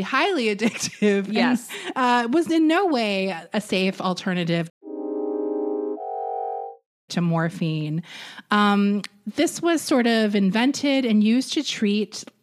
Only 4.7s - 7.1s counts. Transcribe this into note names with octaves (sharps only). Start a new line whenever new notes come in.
C4 D4 D#4 G4 G#4
G#4 A#4 C5 E5 F#5 G5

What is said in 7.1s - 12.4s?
to morphine. Um, this was sort of invented and used to treat